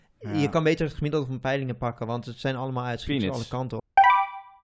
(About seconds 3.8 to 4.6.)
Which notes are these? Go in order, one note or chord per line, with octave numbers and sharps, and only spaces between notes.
G5
B5
D6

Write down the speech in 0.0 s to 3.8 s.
Ja. je kan beter het gemiddelde van peilingen pakken, want het zijn allemaal uitschieters alle kanten